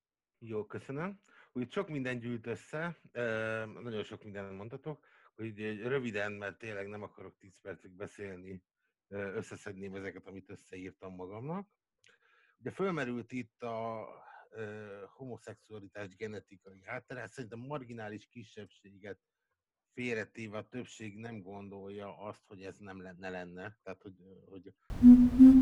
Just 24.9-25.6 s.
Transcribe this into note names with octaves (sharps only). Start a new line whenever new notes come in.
B3
C4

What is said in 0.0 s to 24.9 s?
Jó, köszönöm. Úgy sok minden gyűlt össze, nagyon sok mindent mondhatok, hogy röviden, mert tényleg nem akarok 10 percig beszélni, összeszedném ezeket, amit összeírtam magamnak. Ugye fölmerült itt a homoszexualitás genetikai háttere, hát szerintem marginális kisebbséget félretéve a többség nem gondolja azt, hogy ez nem lenne, lenne, tehát hogy, hogy